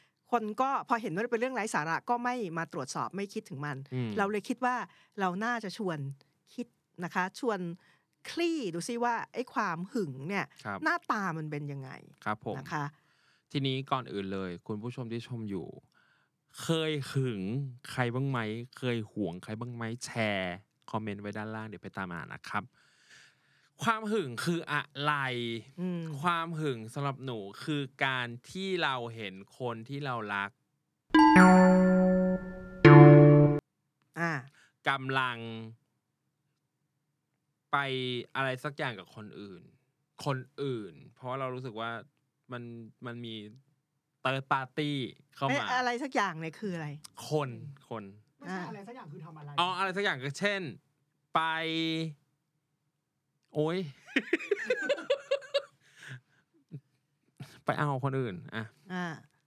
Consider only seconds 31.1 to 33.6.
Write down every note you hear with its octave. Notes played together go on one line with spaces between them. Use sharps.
D#4 A5
F#3 F6 A6
D3 E4 F4 A4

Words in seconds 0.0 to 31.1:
คนก็พอเห็นว่าเป็นเรื่องไร้สาระก็ไม่มาตรวจสอบไม่คิดถึงมันอืมเราเลยคิดว่าเราน่าจะชวนคิดนะคะ ชวนคลี่ดูซิว่าไอ้ความหึงเนี่ยครับหน้าตามันเป็นยังไงครับผมนะคะทีนี้ก่อนอื่นเลย คุณผู้ชมที่ชมอยู่เคยหึงใครบ้างไหมเคยห่วงใครบ้างไหมแชร์คอมเมนต์ไว้ด้านล่างเดี๋ยวไปตามอ่านนะครับความหึงคืออะไรอืมความหึงสำหรับหนูคือการที่เราเห็นคนที่เรารัก